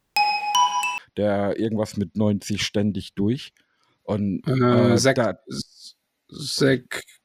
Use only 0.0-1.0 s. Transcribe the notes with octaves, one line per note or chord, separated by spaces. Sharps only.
G#5
B5
E7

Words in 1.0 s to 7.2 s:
der irgendwas mit 90 ständig durch. Und äh, äh, da, Zach